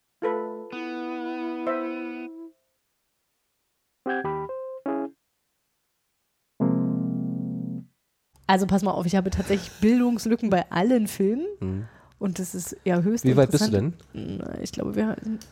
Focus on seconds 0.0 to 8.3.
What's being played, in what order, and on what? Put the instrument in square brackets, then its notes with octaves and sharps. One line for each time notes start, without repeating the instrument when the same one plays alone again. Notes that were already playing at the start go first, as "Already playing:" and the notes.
[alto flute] A3 [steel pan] F4 A4 B4
[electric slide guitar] B3 [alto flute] E4
[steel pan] C5 E5
[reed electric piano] C4 G4 F#5 G6 G#6
D#2 G4 B5
C5
C#4 E4 G#4
C3 F3 G#3 A#3 C4